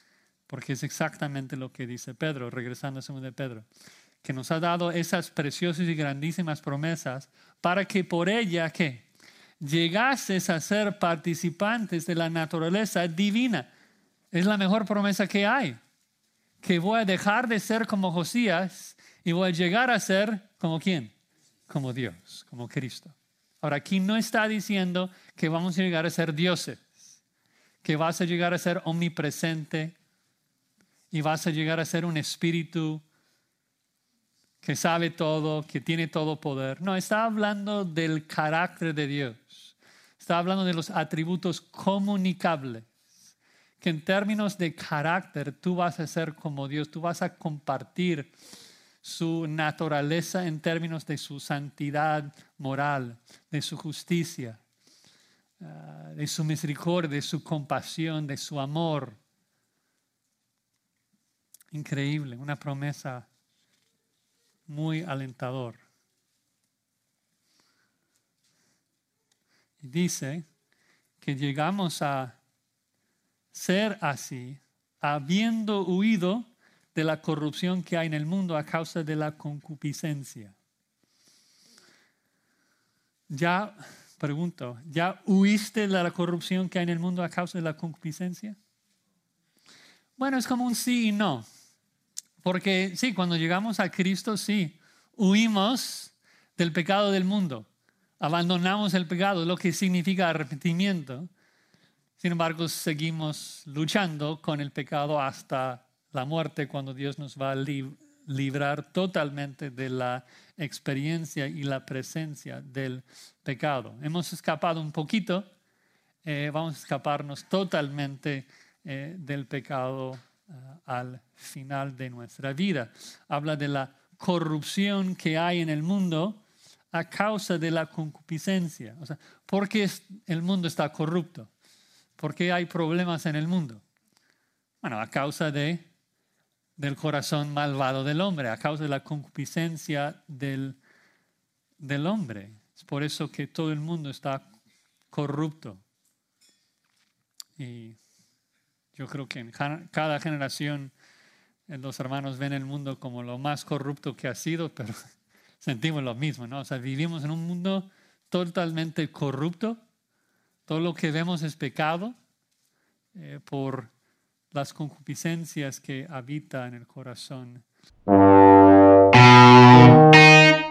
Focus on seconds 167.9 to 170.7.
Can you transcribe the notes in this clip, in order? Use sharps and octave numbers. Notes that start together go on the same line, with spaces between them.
G2
B2
D#3
D#4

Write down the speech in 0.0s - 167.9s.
Porque es exactamente lo que dice Pedro, regresando a 2 de Pedro, que nos ha dado esas preciosas y grandísimas promesas para que por ella, ¿qué? Llegases a ser participantes de la naturaleza divina. Es la mejor promesa que hay que voy a dejar de ser como Josías y voy a llegar a ser como quién? Como Dios, como Cristo. Ahora, aquí no está diciendo que vamos a llegar a ser dioses, que vas a llegar a ser omnipresente y vas a llegar a ser un espíritu que sabe todo, que tiene todo poder. No, está hablando del carácter de Dios. Está hablando de los atributos comunicables que en términos de carácter tú vas a ser como Dios, tú vas a compartir su naturaleza en términos de su santidad moral, de su justicia, ah, de su misericordia, de su compasión, de su amor. Increíble, una promesa muy alentador. Y dice que llegamos a ser así, habiendo huido de la corrupción que hay en el mundo a causa de la concupiscencia. Ya, pregunto, ¿ya huiste de la corrupción que hay en el mundo a causa de la concupiscencia? Bueno, es como un sí y no. Porque sí, cuando llegamos a Cristo, sí, huimos del pecado del mundo. Abandonamos el pecado, lo que significa arrepentimiento. Sin embargo, seguimos luchando con el pecado hasta la muerte, cuando Dios nos va a librar totalmente de la experiencia y la presencia del pecado. Hemos escapado un poquito, eh, vamos a escaparnos totalmente eh, del pecado eh, al final de nuestra vida. Habla de la corrupción que hay en el mundo a causa de la concupiscencia. O sea, ¿por qué el mundo está corrupto? ¿Por qué hay problemas en el mundo? Bueno, a causa de, del corazón malvado del hombre, a causa de la concupiscencia del, del hombre. Es por eso que todo el mundo está corrupto. Y yo creo que en cada generación los hermanos ven el mundo como lo más corrupto que ha sido, pero sentimos lo mismo, ¿no? O sea, vivimos en un mundo totalmente corrupto. Todo lo que vemos es pecado eh, por las concupiscencias que habitan en el corazón